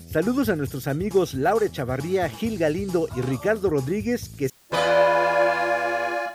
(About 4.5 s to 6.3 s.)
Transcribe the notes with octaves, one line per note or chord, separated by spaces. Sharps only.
E2 F4 B4 D5 D#5 G#5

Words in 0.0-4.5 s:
Saludos a nuestros amigos Laure Chavarría, Gil Galindo y Ricardo Rodríguez que